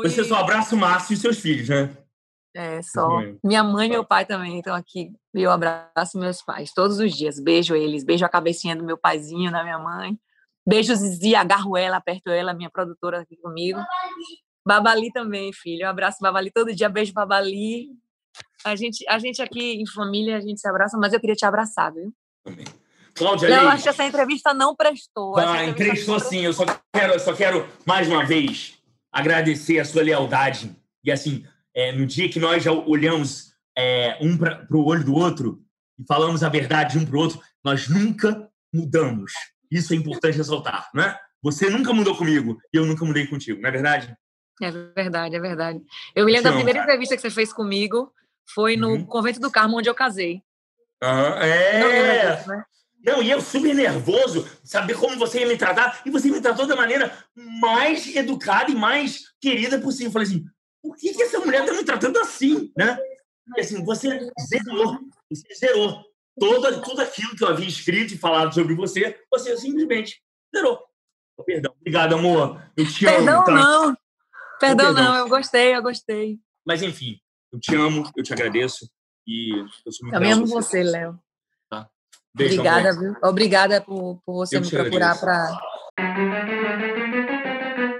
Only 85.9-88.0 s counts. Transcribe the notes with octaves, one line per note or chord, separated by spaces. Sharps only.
F#3
G3
G#3
A3
A3
G#3
A3
A#3
B3
C#4
C4
C4
B3